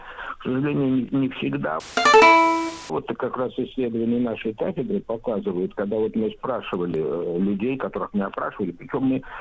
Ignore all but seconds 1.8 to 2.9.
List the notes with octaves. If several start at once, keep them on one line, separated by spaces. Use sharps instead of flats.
F5
D5
A4
E4